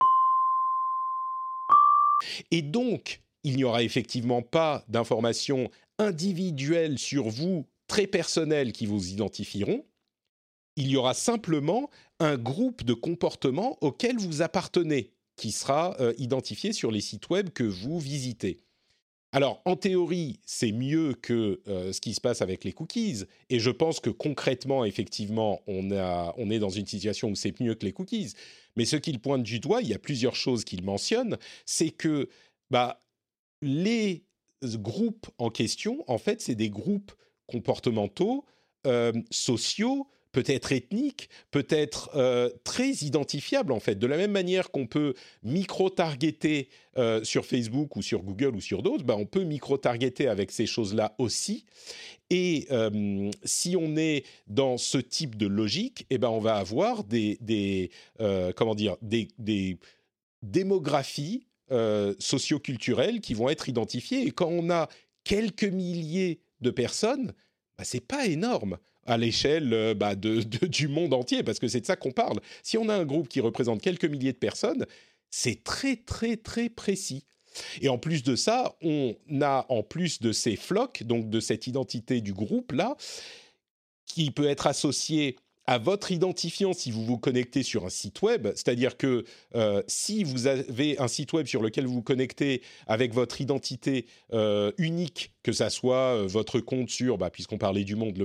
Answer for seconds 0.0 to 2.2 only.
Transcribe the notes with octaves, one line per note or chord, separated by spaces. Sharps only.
C6
C#6 D6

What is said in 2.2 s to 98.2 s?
Et donc, il n'y aura effectivement pas d'informations individuelles sur vous, très personnelles, qui vous identifieront. Il y aura simplement un groupe de comportements auquel vous appartenez, qui sera euh, identifié sur les sites web que vous visitez. Alors, en théorie, c'est mieux que euh, ce qui se passe avec les cookies. Et je pense que concrètement, effectivement, on, est dans une situation où c'est mieux que les cookies. Mais ce qu'il pointe du doigt, il y a plusieurs choses qu'il mentionne, c'est que bah, les groupes en question, en fait, c'est des groupes comportementaux, sociaux, peut-être ethnique, peut-être euh, très identifiable en fait. De la même manière qu'on peut micro-targeter euh, sur Facebook ou sur Google ou sur d'autres, bah, on peut micro-targeter avec ces choses-là aussi. Et euh, si on est dans ce type de logique, eh ben on va avoir des, des comment dire des, démographies socioculturelles qui vont être identifiées. Et quand on a quelques milliers de personnes, bah, c'est pas énorme à l'échelle euh, bah, de, du monde entier, parce que c'est de ça qu'on parle. Si on a un groupe qui représente quelques milliers de personnes, c'est très très très précis. Et en plus de ça, on a en plus de ces flocs, donc de cette identité du groupe là, qui peut être associée à votre identifiant si vous vous connectez sur un site web. C'est-à-dire que euh, si vous avez un site web sur lequel vous vous connectez avec votre identité euh, unique, que ça soit euh, votre compte sur, bah, puisqu'on parlait du Monde, Le